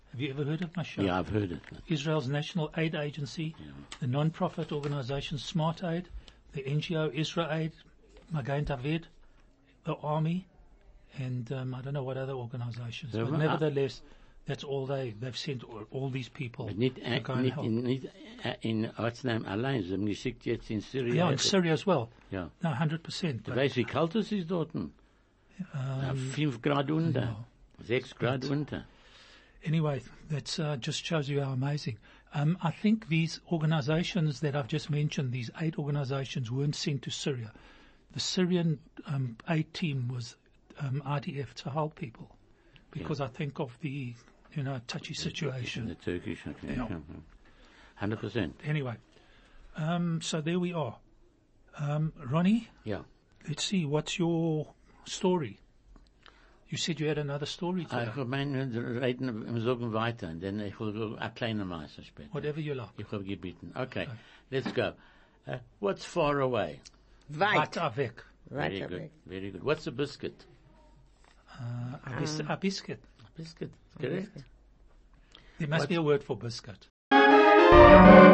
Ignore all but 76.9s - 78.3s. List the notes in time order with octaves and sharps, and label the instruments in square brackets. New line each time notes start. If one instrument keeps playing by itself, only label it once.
[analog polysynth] C#4 F#5 [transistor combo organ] G#4 G#5
[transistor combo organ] D#4 G#4 [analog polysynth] E5 G#5
[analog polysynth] F4 C5 A5
[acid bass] D1 [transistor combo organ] D3 D5 A#5
[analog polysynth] G1 D#7 [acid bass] F#3
[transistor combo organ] D3 F#4 C5 [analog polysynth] G#3 D7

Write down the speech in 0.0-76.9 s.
Have you ever heard of Mashav? Ja, I've heard it. Israel's national aid agency, the non-profit organization Smart Aid, the NGO Israel Aid, Magen David, the army, and um, I don't know what other organizations. There But were- nevertheless, that's all they, they've sent all, all these people Nicht, to go and nicht, help. in, nicht äh, in Ortsnamen allein, sie haben geschickt jetzt in Syria. yeah, in Syria as well. Ja. No, 100%. Du But, weißt, wie kalt es ist dort? Ja, fünf Grad unter. Sechs Grad unter. anyway, that uh, just shows you how amazing. Um, I think these organizations that I've just mentioned, these eight organizations, weren't sent to Syria. The Syrian um, aid team was um, IDF to help people, because I think of the you know touchy situation. In situation. the Turkish, okay. ja. Hundred percent. Anyway, um, so there we are. Um, Ronnie, Yeah. let's see, what's your story? You said you had another story today. Ich meine, reden, wir sagen weiter, denn ich will eine kleine Maße später. Whatever you like. Ich habe gebeten. Okay, let's go. Uh, what's far away? Weit. Weiter weg. Very Weiter good, weg. very good. What's a biscuit? A, bis a biscuit. Biscuit, correct? There must What? be a word for biscuit.